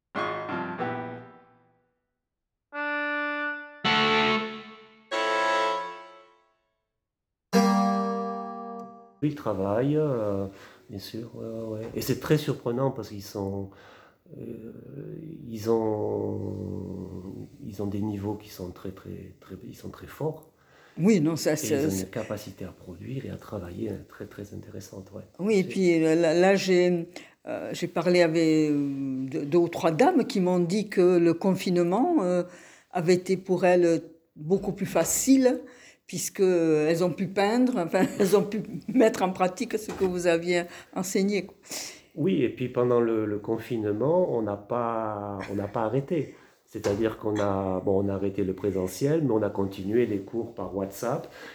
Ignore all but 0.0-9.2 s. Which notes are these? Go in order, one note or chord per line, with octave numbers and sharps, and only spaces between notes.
G#1 G#2 D#4 F4 C#6
G2 C3 F3
A#1 E3 B3 G4
D4
A3 A4 F#5
F2 E4 A4 C#5
G3 A#3